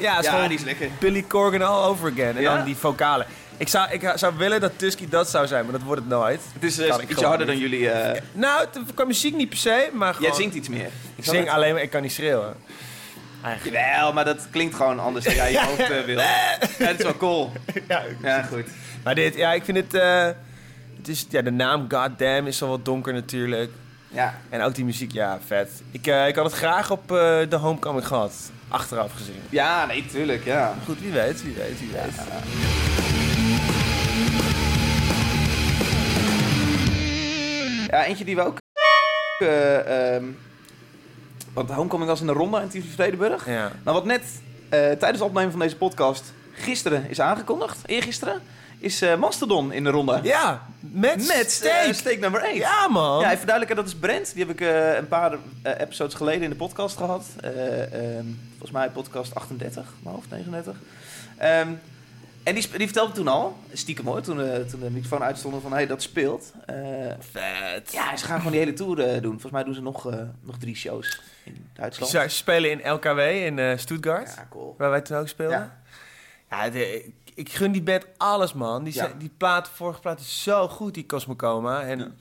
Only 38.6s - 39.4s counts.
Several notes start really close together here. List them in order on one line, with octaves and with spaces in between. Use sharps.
D5 D#5 C#6